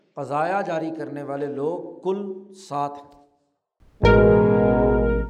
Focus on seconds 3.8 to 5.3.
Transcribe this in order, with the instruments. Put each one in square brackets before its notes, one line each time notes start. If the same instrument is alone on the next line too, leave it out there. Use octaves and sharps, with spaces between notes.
[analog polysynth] A1 A#4 [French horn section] B2 G#3